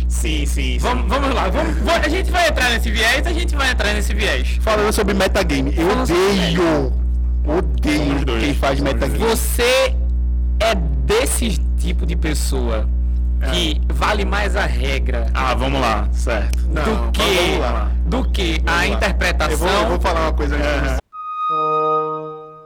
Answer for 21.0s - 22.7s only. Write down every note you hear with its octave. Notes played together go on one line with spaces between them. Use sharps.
D#6
D#3